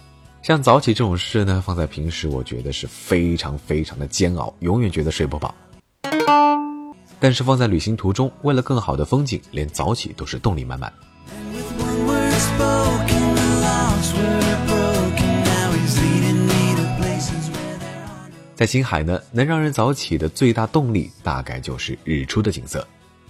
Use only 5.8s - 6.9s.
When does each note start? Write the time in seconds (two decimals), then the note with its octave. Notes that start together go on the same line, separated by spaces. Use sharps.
6.04 C#4
6.12 D#4
6.20 A#4
6.27 D4